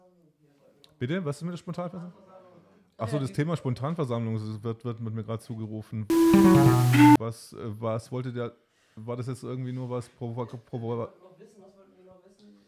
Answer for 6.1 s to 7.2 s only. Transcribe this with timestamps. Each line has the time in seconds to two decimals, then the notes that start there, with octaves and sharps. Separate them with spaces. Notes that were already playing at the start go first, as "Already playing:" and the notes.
Already playing: E4
6.33 G3
6.44 F#3
6.55 C#3
6.66 B2
6.93 C#4
6.97 D4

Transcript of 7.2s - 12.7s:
Was, äh, was wollte der. War das jetzt irgendwie nur was provo provo